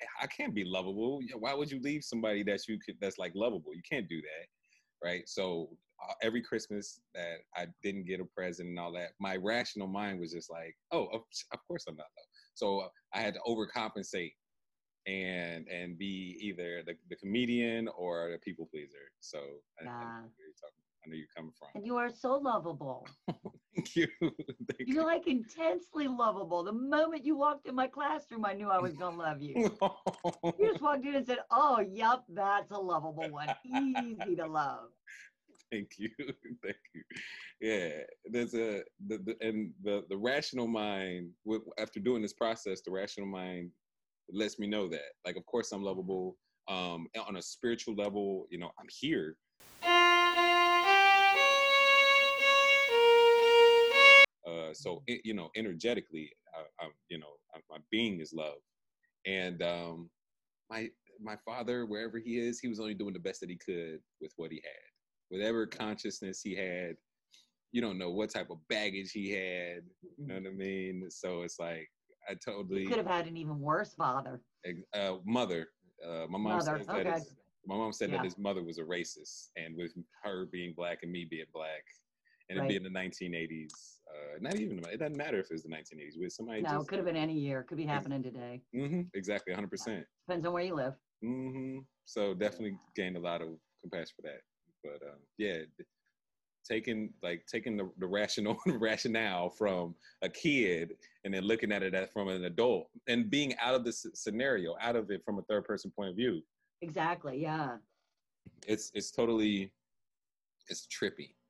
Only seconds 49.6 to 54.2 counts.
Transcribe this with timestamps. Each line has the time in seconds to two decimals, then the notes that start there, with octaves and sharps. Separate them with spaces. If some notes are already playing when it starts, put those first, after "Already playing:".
49.84 F4
50.34 F4
50.86 G4
51.37 C#5
52.39 C#5
52.90 A#4
53.41 A#4
53.93 C#5